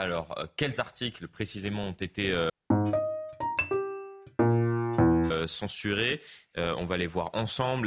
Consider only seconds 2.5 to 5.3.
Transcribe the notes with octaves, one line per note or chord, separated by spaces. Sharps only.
G#2
D#5
A#5
E7
G4
A#2
E2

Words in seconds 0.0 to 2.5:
Alors, quels articles précisément ont été